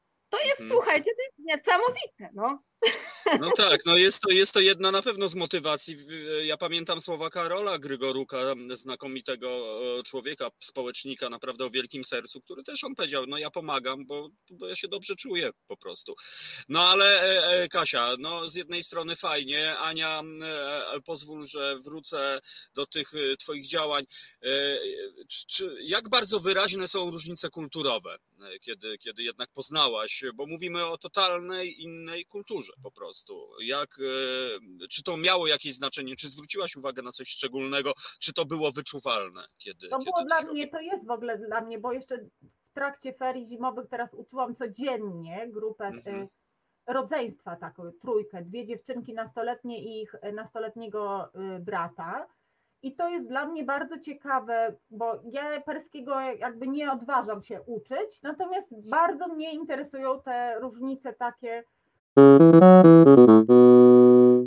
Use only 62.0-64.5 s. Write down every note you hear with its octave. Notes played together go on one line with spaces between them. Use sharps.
C#3
E3
E3
F#3
E3
C#3
B2
A2
B2